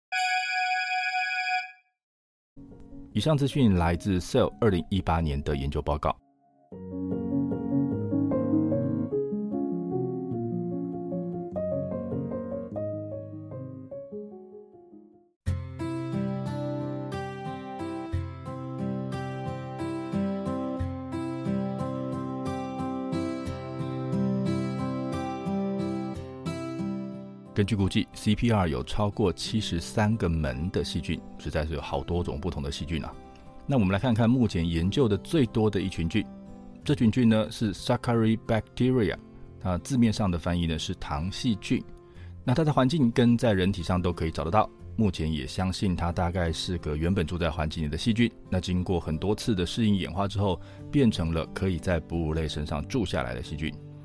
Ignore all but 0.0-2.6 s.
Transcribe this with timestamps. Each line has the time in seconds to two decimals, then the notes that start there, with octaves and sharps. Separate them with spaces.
0.12 F#5 G#6 D7 D#7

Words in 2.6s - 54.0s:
以上资讯来自 Cell 二零一八年的研究报告。据估计，CPR 有超过七十三个门的细菌，实在是有好多种不同的细菌啊。那我们来看看目前研究的最多的一群菌，这群菌呢是 Saccharibacteria，它字面上的翻译呢是糖细菌。那它的环境跟在人体上都可以找得到，目前也相信它大概是个原本住在环境里的细菌，那经过很多次的适应演化之后，变成了可以在哺乳类身上住下来的细菌，